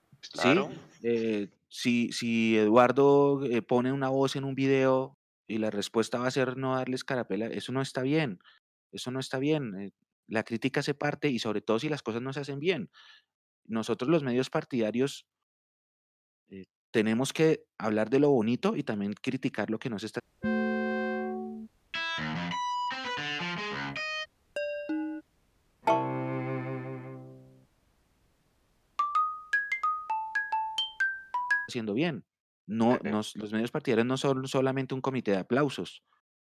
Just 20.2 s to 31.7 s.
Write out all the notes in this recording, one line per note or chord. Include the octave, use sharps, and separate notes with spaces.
A3 F#4 C5
E4
D#2
F2
B5
C4
B4
D3
F3
G#3
C#2
D#5
D5
D#4
C3 G3 E4 A#4 E5 A5 C#6 C#7
D6
D#6
G#6
C7
D#6
A5
G#6
A5
G7
G6
B5
G#6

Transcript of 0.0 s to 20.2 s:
Claro. ¿Sí? Eh, si, si Eduardo eh, pone una voz en un video y la respuesta va a ser no darles carapela, eso no está bien, eso no está bien. Eh, la crítica se parte y sobre todo si las cosas no se hacen bien. Nosotros los medios partidarios eh, tenemos que hablar de lo bonito y también criticar lo que no se está